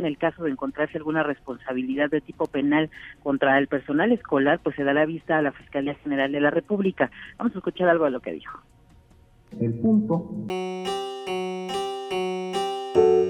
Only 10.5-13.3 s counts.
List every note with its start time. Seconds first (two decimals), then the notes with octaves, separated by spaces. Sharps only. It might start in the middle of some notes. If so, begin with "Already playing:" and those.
Already playing: F#3
10.85 C4 G4
11.27 F#3
11.69 C4 G4
12.11 F#3
12.53 C4 G4
12.95 F#2 F#4 A4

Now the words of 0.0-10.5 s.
en el caso de encontrarse alguna responsabilidad de tipo penal contra el personal escolar, pues se dará vista a la Fiscalía General de la República. Vamos a escuchar algo de lo que dijo. El punto